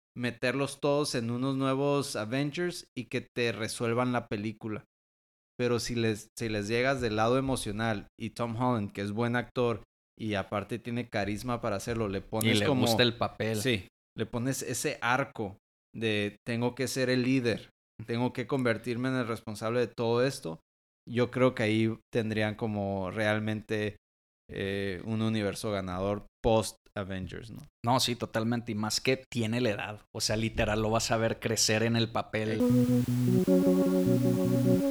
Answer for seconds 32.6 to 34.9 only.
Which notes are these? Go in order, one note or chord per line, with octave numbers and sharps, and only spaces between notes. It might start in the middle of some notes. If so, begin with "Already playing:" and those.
Already playing: B3
B2
B2
B2
F#3
F#3 C#4
F#3
F#3
B2
F#3
B2
F#3